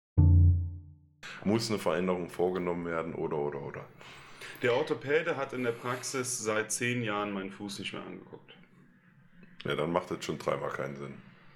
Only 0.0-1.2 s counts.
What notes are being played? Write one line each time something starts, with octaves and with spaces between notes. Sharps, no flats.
F2 D3 D4